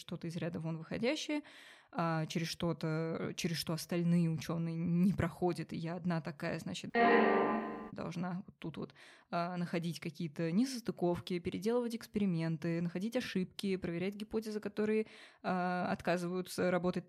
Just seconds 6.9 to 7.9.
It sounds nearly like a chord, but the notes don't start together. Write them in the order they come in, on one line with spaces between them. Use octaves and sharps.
A#3 G3 D3 A3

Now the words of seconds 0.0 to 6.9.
что-то из ряда вон выходящее, а через что-то, через что остальные ученые не проходят. И я одна такая, значит,